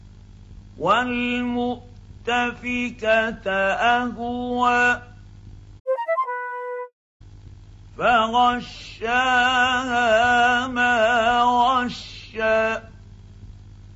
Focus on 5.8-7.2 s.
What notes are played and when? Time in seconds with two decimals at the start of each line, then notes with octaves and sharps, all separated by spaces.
5.86 C5
5.96 A#5
6.06 E5
6.16 C6
6.26 B4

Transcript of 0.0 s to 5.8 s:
والمؤتفكة أهوى